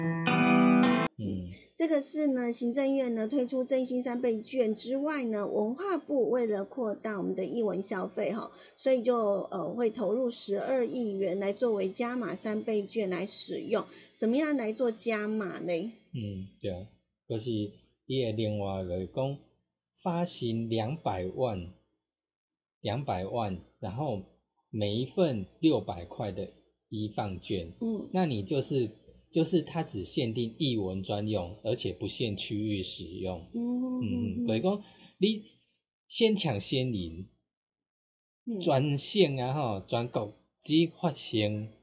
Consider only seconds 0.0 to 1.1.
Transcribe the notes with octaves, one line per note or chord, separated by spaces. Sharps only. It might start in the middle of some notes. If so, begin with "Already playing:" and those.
Already playing: E3
E3 G3 B3
E3 A3 C4